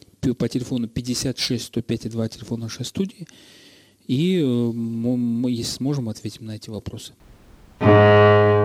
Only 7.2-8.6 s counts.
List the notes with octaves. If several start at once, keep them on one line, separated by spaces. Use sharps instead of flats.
G#2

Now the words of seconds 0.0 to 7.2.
по телефону 56 105 2 телефон нашей студии. И э, мы, если сможем, ответим на эти вопросы.